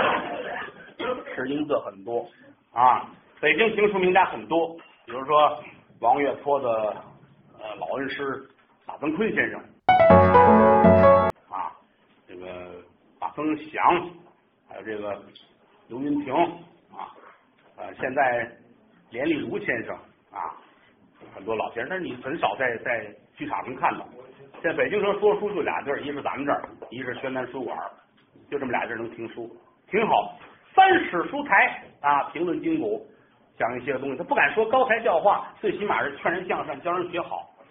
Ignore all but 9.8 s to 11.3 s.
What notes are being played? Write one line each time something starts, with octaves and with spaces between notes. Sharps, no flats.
F#5
E5
F#2 C#5
B4
A3
C#5
F#2 E5
C#5